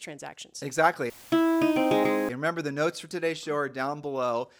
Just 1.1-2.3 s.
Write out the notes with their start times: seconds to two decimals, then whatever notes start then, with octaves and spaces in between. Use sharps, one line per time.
1.32 E4
1.62 D#4
1.76 C4
1.91 G#3
2.05 G#3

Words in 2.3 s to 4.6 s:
And remember, the notes for today's show are down below.